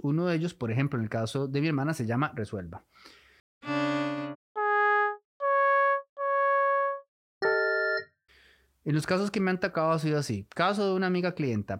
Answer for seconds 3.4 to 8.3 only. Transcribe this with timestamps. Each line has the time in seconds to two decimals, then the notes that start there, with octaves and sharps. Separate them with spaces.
3.65 C#3 D4
4.57 G#4
5.42 C#5
6.19 C#5
7.42 G4 A4 D#5 F6 A6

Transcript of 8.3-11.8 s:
En los casos que me han tocado ha sido así. Caso de una amiga clienta.